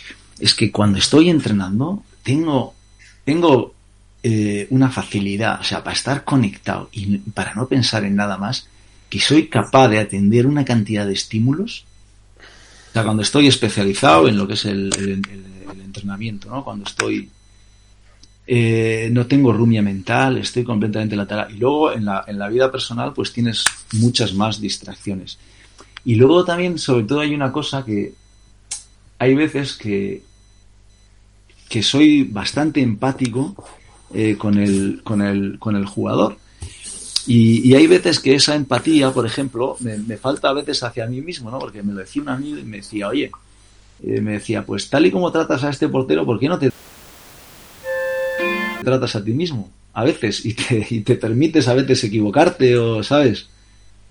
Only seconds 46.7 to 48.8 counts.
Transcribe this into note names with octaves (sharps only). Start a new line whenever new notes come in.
C5 A5
G3 A3 F4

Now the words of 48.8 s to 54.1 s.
tratas a ti mismo? A veces, y te, y te permites a veces equivocarte o, ¿sabes?